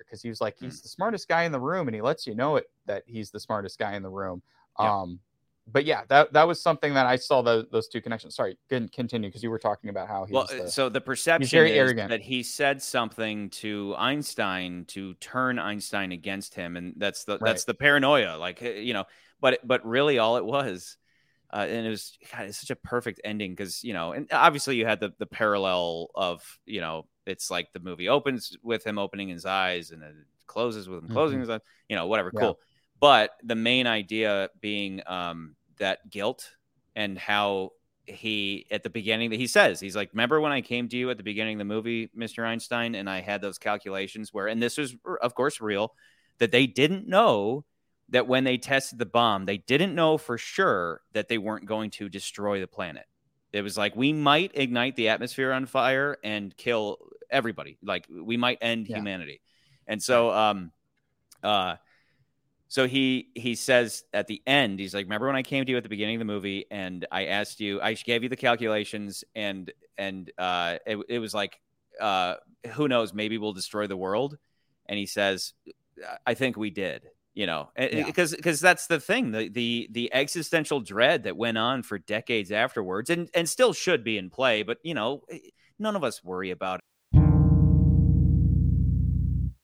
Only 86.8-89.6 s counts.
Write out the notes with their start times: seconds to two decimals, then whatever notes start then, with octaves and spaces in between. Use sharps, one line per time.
87.13 B1 F2 D3 D#3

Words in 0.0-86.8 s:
because he was like Hmm. he's the smartest guy in the room, and he lets you know it that he's the smartest guy in the room. Yeah. Um, but yeah, that that was something that I saw the, those two connections. Sorry, continue because you were talking about how he well, was the, so the perception very is arrogant. that he said something to Einstein to turn Einstein against him, and that's the that's the paranoia. Like eh, you know, but but really, all it was, uh, and it was God, it's such a perfect ending because you know, and obviously you had the the parallel of you know, it's like the movie opens with him opening his eyes and then it closes with him closing Mhm. his eyes. You know, whatever, Yeah. cool. But the main idea being um, that guilt and how he at the beginning that he says he's like remember when i came to you at the beginning of the movie mr einstein and i had those calculations where and this was of course real that they didn't know that when they tested the bomb they didn't know for sure that they weren't going to destroy the planet it was like we might ignite the atmosphere on fire and kill everybody like we might end Yeah. humanity and so um uh so he he says at the end, he's like, "Remember when I came to you at the beginning of the movie and I asked you, I gave you the calculations, and and uh, it, it was like, uh, who knows, maybe we'll destroy the world." And he says, "I think we did." You know, Yeah. because because that's the thing, the the the existential dread that went on for decades afterwards, and and still should be in play. But you know, none of us worry about